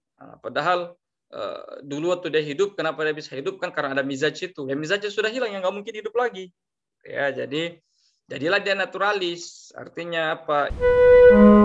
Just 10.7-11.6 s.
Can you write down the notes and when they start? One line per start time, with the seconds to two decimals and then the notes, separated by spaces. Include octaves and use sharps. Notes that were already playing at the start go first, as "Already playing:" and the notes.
10.80 B4
11.31 G#3